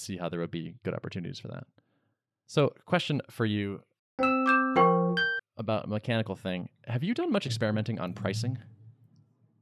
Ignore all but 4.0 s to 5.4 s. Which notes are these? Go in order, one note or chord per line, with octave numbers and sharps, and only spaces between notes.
C4 E6
D6 G6 E7
F3 A#4 G5 C#6
G6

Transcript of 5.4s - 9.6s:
about a mechanical thing have you done much experimenting on pricing